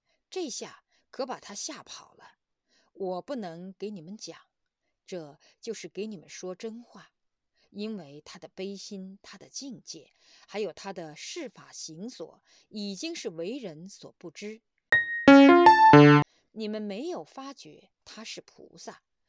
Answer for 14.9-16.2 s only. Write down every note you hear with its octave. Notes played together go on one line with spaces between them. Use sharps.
A#6
C#4
F4
A5
D3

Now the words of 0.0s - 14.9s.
这下可把他吓跑了。我不能给你们讲，这就是给你们说真话，因为他的悲心、他的境界，还有他的事法行所，已经是为人所不知，